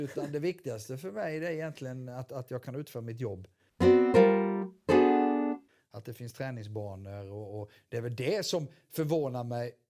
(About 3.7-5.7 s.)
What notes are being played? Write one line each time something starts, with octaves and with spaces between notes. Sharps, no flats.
B3 C4 F#4 D5
G3 F4 A#4 C5
B3 D4 F#4 G#4 A4 C5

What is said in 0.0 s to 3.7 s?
Utan det viktigaste för mig är egentligen att, att jag kan utföra mitt jobb.